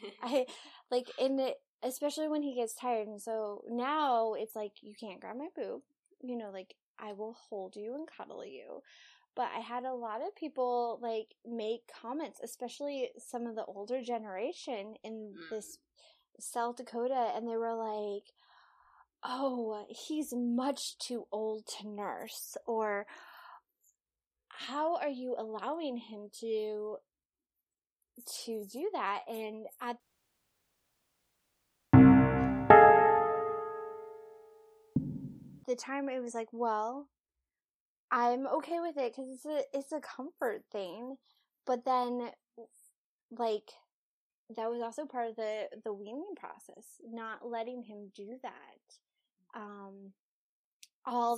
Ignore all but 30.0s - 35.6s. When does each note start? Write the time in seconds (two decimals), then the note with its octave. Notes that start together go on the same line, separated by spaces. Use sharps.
31.93 C2
32.70 G#4 A4 D#5 F5 G#5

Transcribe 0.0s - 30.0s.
I, like in it, especially when he gets tired. And so now it's like, you can't grab my boob. You know, like, I will hold you and cuddle you. But I had a lot of people like make comments, especially some of the older generation in mm. this South Dakota, and they were like, oh, he's much too old to nurse, or how are you allowing him to to do that? And at